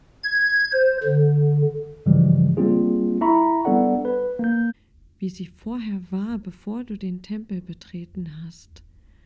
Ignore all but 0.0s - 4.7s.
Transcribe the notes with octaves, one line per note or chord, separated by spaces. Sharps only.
G#6
C5
D3
G2 C#3 E3 F3 G3 G#3
G3 A#3 C4 D4 F4 G#4
E4 E5 A#5 B5 C#6
G3 B3 D4 A4 D5 F#5
B4
A#3 G6